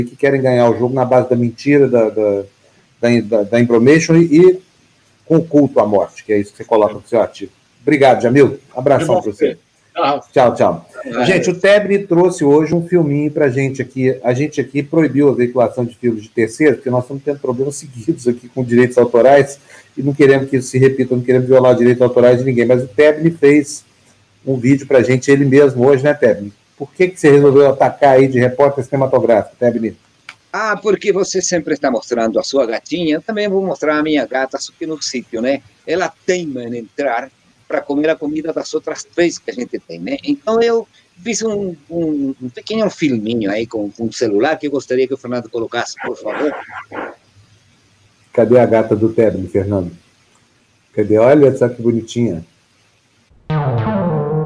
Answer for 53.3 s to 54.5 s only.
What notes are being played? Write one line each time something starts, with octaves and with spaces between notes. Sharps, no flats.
D#3
D3
C3
A#2
A2
A3
G3
F3
D#3
D3
D#3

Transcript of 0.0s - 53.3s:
que querem ganhar o jogo na base da mentira, da, da, da, da information e, e com o culto à morte, que é isso que você coloca no seu artigo. Obrigado, Jamil. Abração para você. Tchau, tchau. Gente, o Tebre trouxe hoje um filminho pra gente aqui. A gente aqui proibiu a veiculação de filmes de terceiro, porque nós estamos tendo problemas seguidos aqui com direitos autorais e não queremos que isso se repita, não queremos violar os direitos autorais de ninguém. Mas o Tebre fez um vídeo pra gente, ele mesmo hoje, né, Tebre? Por que, que você resolveu atacar aí de repórter cinematográfico, Tebre? Ah, porque você sempre está mostrando a sua gatinha, eu também vou mostrar a minha gata, só que no sítio, né? Ela teima em entrar para comer a comida das outras três que a gente tem, né? Então eu fiz um, um, um pequeno filminho aí com, com um celular que eu gostaria que o Fernando colocasse, por favor. Cadê a gata do Tebre, Fernando? Cadê? Olha só que bonitinha.